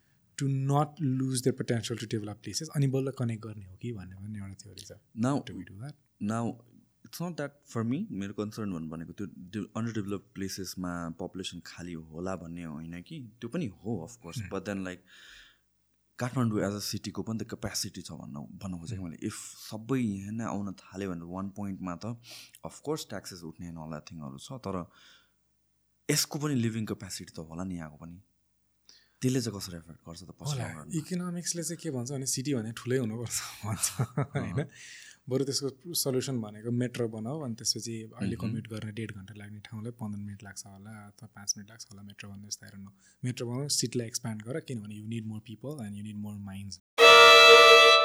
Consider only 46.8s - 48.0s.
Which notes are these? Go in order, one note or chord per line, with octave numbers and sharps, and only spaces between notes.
A#4 D5 E5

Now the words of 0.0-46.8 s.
to not lose the potential to develop places अनि बल्ल कनेक्ट गर्ने हो कि भन्ने पनि एउटा थ्योरी छ। Now to do that now it's not that for me मेरो कन्सर्न भन्नु भनेको त्यो अन्डर डेभलप प्लेसेसमा पपुलेसन खाली होला भन्ने होइन कि। त्यो पनि हो of course but then like Kathmandu as a सिटीको पनि त क्यापेसिटी छ भन्न भन्न खोजेको मैले। इफ सबै यहाँ नै आउन थाल्यो भने वान पोइन्टमा त अफकोर्स ट्याक्सेस उठ्ने नला थिङहरू छ तर यसको पनि लिभिङ क्यापेसिटी त होला नि यहाँको पनि। त्यसले चाहिँ कसरी एफेक्ट गर्छ त इकोनोमिक्सले चाहिँ के भन्छ भने सिटी भने ठुलै हुनुपर्छ भन्छ होइन? बरु त्यसको सल्युसन भनेको मेट्रो बनाऊ अनि त्यसपछि अहिले कम्युट गर्ने डेढ घन्टा लाग्ने ठाउँलाई पन्ध्र मिनट लाग्छ होला अथवा पाँच मिनट लाग्छ होला मेट्रो भन्ने जस्तो हेर्नु मेट्रो बनाऊ सिटलाई एक्सप्यान्ड गर किनभने you need more people and you need more minds